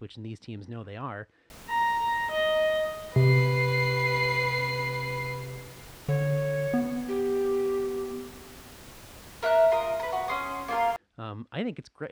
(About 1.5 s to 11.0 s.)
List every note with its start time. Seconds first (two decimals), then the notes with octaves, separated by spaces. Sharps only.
1.69 A#5
2.30 D#5
3.16 C3 B4 C7
6.08 D3 C#5
6.74 B3
7.08 G4
9.43 A#4 E5 A#5 F#6
9.71 F4 A#4 D#5
10.00 A#4 B4
10.12 F#4
10.28 C#4 C6 D#6
10.68 A#3 F4 A#4